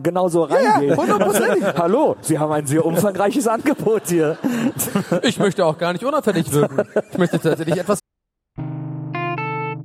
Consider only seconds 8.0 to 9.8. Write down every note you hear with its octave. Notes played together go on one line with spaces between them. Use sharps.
C3 D#3
F4
A4